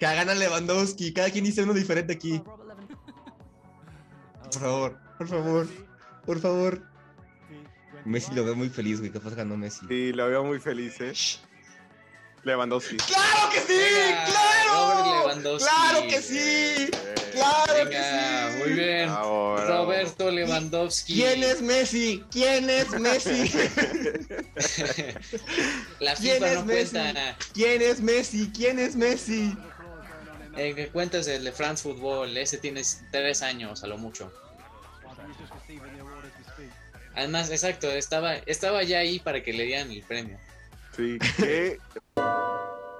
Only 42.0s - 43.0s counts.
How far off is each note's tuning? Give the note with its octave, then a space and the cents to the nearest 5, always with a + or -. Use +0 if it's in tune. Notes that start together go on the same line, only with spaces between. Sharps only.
B4 +0 D5 +0 F5 +0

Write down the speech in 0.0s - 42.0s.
Que gane Lewandowski, cada quien dice uno diferente aquí. Por favor, por favor, por favor. Messi lo veo muy feliz, güey. Capaz ganó Messi. Sí, lo veo muy feliz, eh. Lewandowski. ¡Claro que sí! ¡Claro! Lewandowski. ¡Claro que sí! ¡Claro que sí! Muy bien. Roberto Lewandowski. ¿Quién es Messi? ¿Quién es Messi? La FIFA no cuenta. ¿Quién es Messi? ¿Quién es Messi? Eh, que cuentas el de France Football. Ese tiene tres años a lo mucho. Además, exacto, estaba, estaba ya ahí para que le dieran el premio. Sí, qué